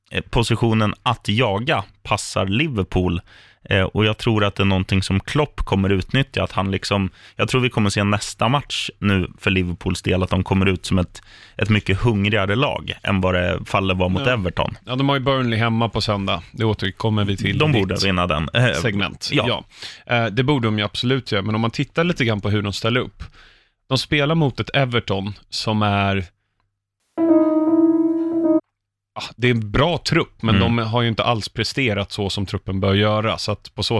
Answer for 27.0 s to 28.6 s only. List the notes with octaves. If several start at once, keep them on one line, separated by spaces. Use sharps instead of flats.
E4
D#4
E4
E4
D#4